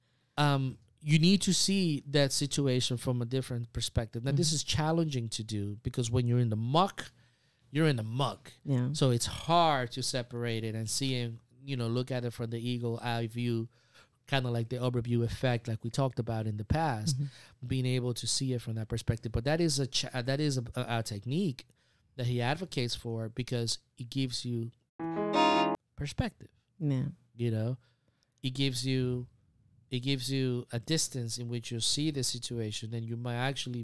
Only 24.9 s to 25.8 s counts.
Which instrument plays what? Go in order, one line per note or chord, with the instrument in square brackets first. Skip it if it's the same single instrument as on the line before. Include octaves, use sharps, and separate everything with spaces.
[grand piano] E3
G#3
[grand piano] C#4 [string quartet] D#4 F4
[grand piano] E3